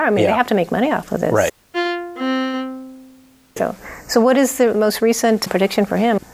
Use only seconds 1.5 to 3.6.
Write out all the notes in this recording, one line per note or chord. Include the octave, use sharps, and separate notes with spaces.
F4
C4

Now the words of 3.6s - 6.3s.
So, so what is the most recent prediction for him?